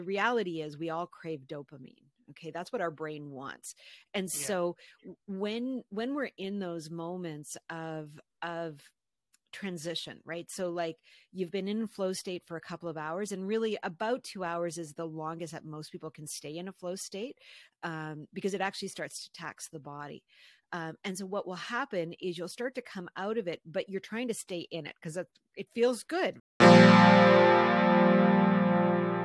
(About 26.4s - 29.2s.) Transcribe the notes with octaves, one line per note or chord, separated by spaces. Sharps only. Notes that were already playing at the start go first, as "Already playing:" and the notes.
A#2 F3 G3